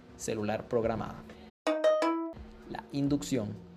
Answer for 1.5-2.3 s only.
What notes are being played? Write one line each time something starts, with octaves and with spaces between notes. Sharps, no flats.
D#4
D#5
E4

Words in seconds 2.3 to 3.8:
La inducción